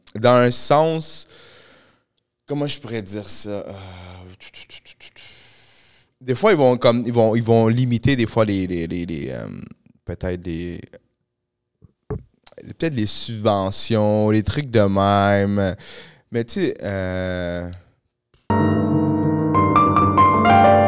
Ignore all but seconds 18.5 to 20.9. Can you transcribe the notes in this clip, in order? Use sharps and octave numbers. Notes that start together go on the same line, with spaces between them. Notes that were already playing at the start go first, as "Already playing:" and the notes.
Already playing: G2 A3 A#5
D#3
G2
D#3
D#3
D#3
D#3
G2 C6
G2
D6
G2
D6
G2
G2 C6
A3
F5
G2 G5
D5